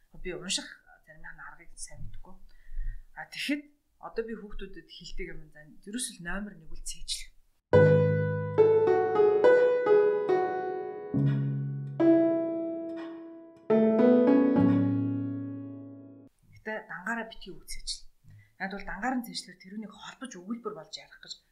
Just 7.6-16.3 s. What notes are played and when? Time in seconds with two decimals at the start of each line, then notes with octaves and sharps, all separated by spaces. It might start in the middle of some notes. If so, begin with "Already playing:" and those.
7.73 G#2 D#3 G#3 C#4 B4
8.58 A4
8.87 F#4
9.15 G#4
9.44 B4
9.86 G#4
10.29 F#4
11.14 C#3 G#3 C#4
12.00 E4
13.70 A3
13.99 B3
14.27 C#4
14.56 A2 F#3 B3 C#4